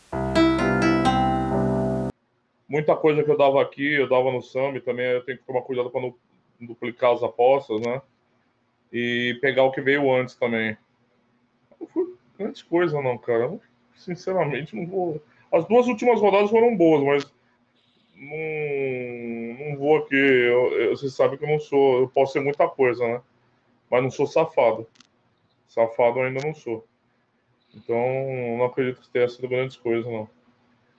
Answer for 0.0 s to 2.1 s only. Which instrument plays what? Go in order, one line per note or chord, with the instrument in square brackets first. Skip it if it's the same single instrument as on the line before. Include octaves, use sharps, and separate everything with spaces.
[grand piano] C2
[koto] E4
[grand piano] C3 G3 B3 D4 [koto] F4
[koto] E4
[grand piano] C2 [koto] C4
[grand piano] C3 G3 B3 D4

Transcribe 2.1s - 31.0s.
muita coisa que eu dava aqui, eu dava no Samba, também eu tenho que tomar cuidado para não duplicar as apostas, né? E pegar o que veio antes também. Não foi grande coisa, não, cara. Sinceramente, não vou. As duas últimas rodadas foram boas, mas não, não vou aqui. Eu, eu, você sabe que eu não sou. Eu posso ser muita coisa, né? Mas não sou safado. Safado ainda não sou. Então, não acredito que tenha sido grandes coisas, não.